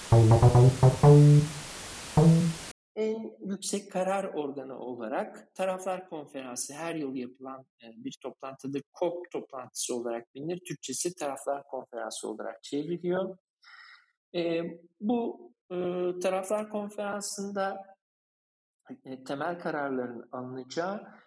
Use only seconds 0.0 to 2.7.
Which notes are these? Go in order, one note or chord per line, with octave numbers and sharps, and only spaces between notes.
A#2
A2
A#2
B2
B2
C3
C3
D3
D#3
E3